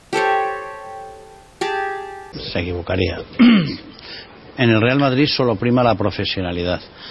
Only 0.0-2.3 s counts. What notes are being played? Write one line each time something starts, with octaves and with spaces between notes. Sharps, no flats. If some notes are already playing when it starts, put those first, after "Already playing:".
G4 A4 C5 C#5
G4 G#4 A5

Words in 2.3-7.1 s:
se equivocaría. En el Real Madrid solo prima la profesionalidad.